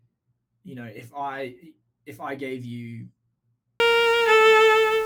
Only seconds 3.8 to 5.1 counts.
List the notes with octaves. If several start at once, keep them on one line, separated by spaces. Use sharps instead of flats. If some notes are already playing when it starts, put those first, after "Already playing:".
Already playing: A#4
A4